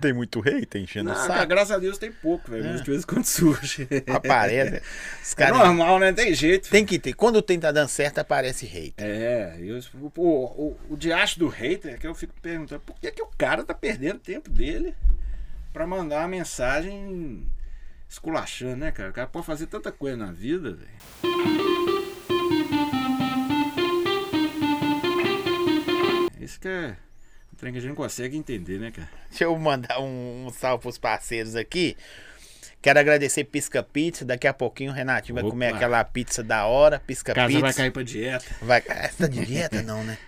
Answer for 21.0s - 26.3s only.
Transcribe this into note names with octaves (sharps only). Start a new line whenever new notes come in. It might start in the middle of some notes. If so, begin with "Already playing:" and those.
F4
D#4
G4
F4
G4
F4
D#4
D4
C4
C4
D4
F4
G4
D#4
D4
D4
F4
G4
F4
D#4
F4
G4
F4